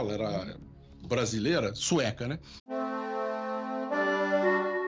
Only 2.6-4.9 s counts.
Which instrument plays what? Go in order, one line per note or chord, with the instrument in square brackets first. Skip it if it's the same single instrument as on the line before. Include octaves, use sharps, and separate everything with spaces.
[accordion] A3 C4
[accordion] G3 D4 [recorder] D5
[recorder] F#4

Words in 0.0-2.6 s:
Ela era brasileira, sueca, né?